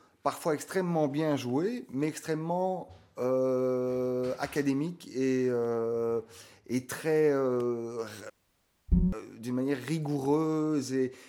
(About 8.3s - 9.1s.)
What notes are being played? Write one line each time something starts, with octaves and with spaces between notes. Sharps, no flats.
F#3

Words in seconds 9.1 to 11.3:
d'une manière rigoureuse et,